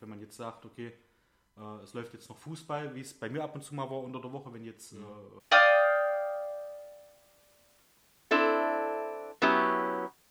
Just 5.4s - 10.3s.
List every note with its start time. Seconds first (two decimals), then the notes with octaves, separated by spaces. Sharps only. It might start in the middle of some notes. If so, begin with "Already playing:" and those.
5.51 D5 F5 G5 D#6
8.31 C4 D4 E4 A4
9.42 F#3 B3 C#4 E4 G4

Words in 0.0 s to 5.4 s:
Wenn man jetzt sagt, okay, äh, es läuft jetzt noch Fußball, wie es bei mir ab und zu mal war unter der Woche, wenn jetzt äh,